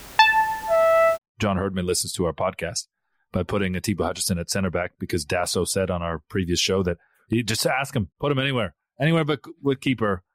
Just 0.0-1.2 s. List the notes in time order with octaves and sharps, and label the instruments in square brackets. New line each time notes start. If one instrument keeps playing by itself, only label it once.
[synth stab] A5
[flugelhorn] E5